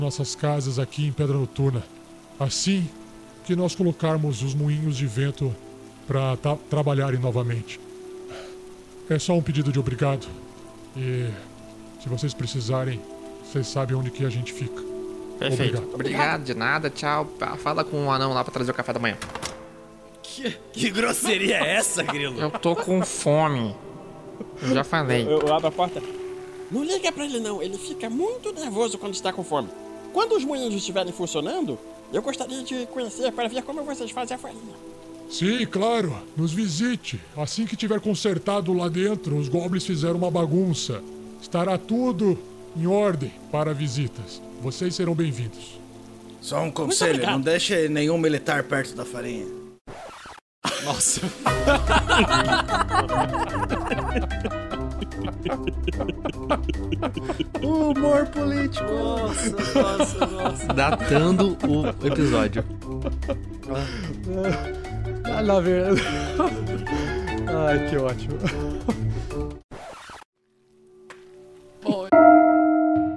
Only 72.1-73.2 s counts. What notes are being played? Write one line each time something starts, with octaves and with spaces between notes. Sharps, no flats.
D#4 E5 F5